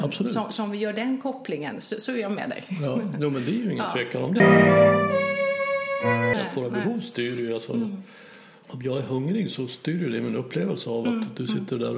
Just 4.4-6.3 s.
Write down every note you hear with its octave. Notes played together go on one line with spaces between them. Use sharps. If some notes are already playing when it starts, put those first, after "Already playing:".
Already playing: G#2 E3 G3 A#3 D#5
D5
C#5
A#2 B4